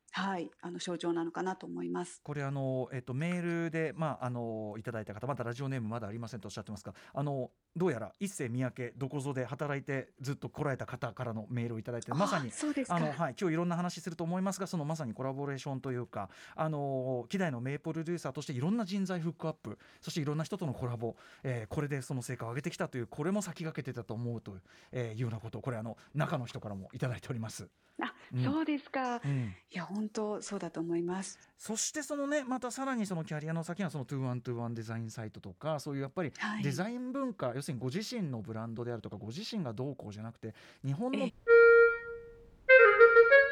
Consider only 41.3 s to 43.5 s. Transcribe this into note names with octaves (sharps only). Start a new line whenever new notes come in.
A#4
C5
A#4
G#4
A#4
A#4
C#5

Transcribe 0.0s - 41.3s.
はいあの象徴なのかなと思います。これあの、えっと、メールで、まあ、あのいただいた方まだラジオネームまだありませんとおっしゃってますがあのどうやら一世三宅どこぞで働いてずっと来られた方からのメールをいただいてまさにあそうですかあの、はい、今日いろんな話すると思いますがそのまさにコラボレーションというかあの希代の名プロデューサーとしていろんな人材フックアップそしていろんな人とのコラボ、えーこれでその成果を上げてきたというこれも先駆けてたと思うと、えーいうようなことをこれあの中の人からもいただいております。あ、うん。そうですか。うん。いや本当そうだと思います。そしてそのねまたさらにそのキャリアの先にはその2121デザインサイトとかそういうやっぱりはい。デザイン文化、要するにご自身のブランドであるとかご自身がどうこうじゃなくて日本のええ。